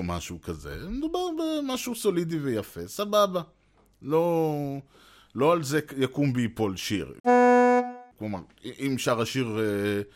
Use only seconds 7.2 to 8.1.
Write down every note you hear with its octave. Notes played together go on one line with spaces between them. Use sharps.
B3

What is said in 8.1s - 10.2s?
כלומר, אם שר השיר,